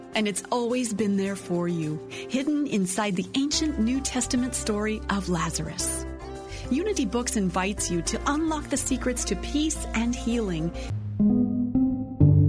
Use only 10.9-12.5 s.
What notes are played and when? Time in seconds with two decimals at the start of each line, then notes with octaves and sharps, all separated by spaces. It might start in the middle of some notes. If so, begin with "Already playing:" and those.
Already playing: G#2
11.20 G#3
11.29 B3
11.75 C4
12.20 G2 D3 D4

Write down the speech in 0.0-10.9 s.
and it's always been there for you, hidden inside the ancient New Testament story of Lazarus. Unity Books invites you to unlock the secrets to peace and healing